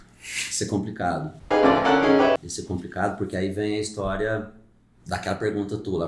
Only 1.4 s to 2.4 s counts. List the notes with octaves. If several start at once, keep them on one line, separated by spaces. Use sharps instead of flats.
D#4 G4 G#4 B4 F5
D2 D3 F3 D5
D3 C#4 A4 A#4 F#5 F#6
C#4 D#4 G#4
D#4 G4 B4 C#5 E5